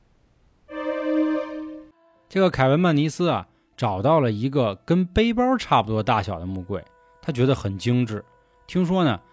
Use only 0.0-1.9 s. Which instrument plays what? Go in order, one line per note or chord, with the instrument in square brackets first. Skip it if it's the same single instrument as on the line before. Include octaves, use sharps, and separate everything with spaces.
[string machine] D#4 C5 D5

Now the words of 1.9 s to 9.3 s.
这个凯文·曼尼斯啊找到了一个跟背包差不多大小的木柜，他觉得很精致。听说呢